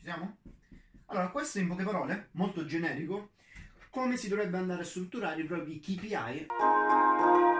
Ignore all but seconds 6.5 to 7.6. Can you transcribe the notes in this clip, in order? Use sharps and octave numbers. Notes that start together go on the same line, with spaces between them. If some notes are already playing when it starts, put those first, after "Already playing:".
Already playing: F4 A#4
G#3 C4 D#4
G#3 C4 D#4
F3 C4 D#4 A#4
A#4